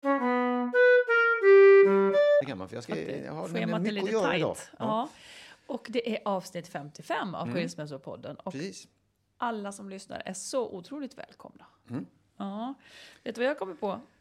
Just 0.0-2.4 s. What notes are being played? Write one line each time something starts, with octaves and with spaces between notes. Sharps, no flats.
C#4
B3
B4
A#4
G4
G3
D5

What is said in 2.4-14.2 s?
det kan man, för jag ska- det- jag har mycket lite att göra tajt. idag. Ja. Ja. Och det är avsnitt 55 av Skilsmässopodden. Och Precis. alla som lyssnar är så otroligt välkomna. Mm. Ja. Vet du vad jag kommer på?